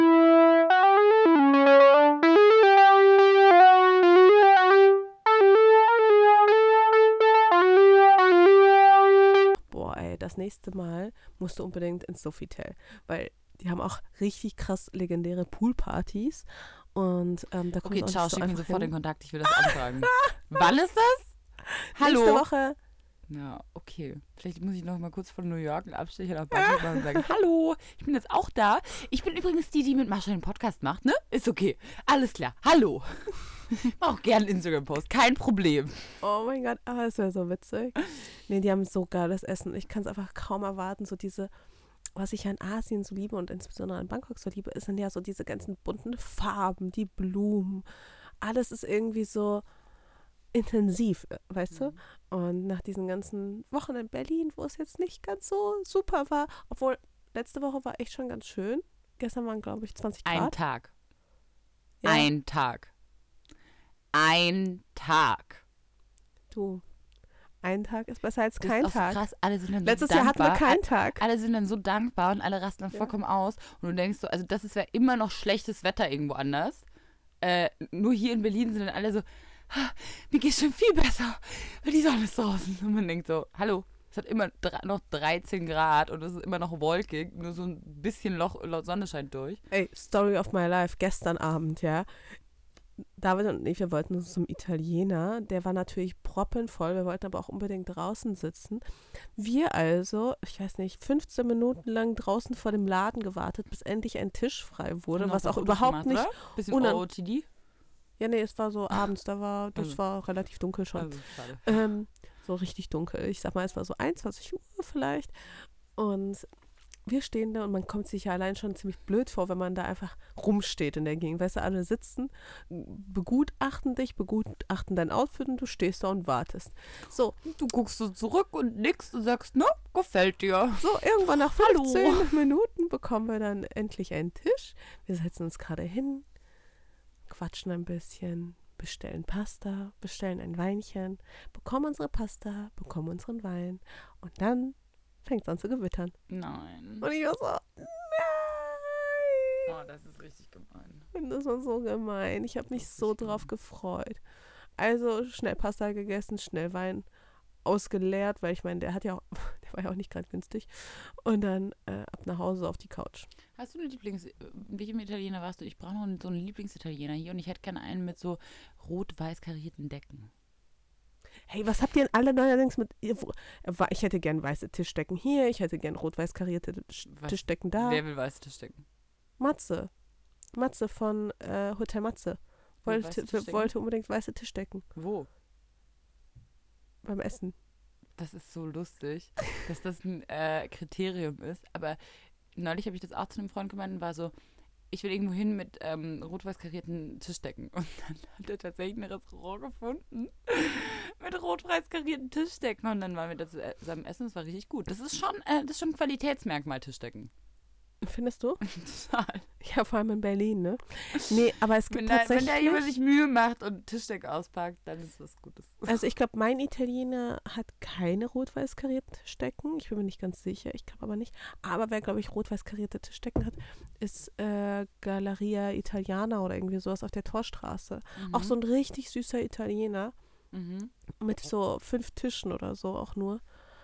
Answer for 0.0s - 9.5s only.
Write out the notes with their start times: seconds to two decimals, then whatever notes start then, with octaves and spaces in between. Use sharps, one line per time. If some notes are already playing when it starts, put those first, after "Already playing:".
Already playing: E4
0.70 F#4
0.83 G4
0.97 G#4
1.11 A4
1.26 E4
1.35 D4
1.39 C#4
1.53 C#4
1.66 C#4
1.80 C#4
1.94 D4
2.23 E4
2.36 G#4
2.50 A4
2.63 G4
2.77 G4
3.18 G4
3.51 F4
3.60 F#4
4.03 F4
4.16 F#4
4.29 G#4
4.43 G4
4.56 F#4
4.70 G4
5.26 A4
5.41 G4
5.55 A4
5.88 A#4
5.99 A4
6.10 G#4
6.48 G#4
6.52 A4
6.93 A4
7.20 A4
7.34 A4
7.51 F4
7.62 F#4
7.77 G4
8.18 F#4
8.32 F4
8.46 G4
9.34 G4